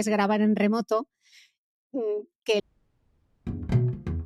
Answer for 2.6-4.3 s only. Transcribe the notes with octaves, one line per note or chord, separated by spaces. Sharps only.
E2 G2
B2 A3
F3
E2